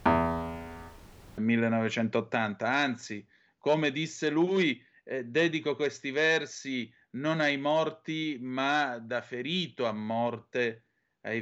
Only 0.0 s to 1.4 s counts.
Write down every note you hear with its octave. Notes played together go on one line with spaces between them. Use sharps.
E2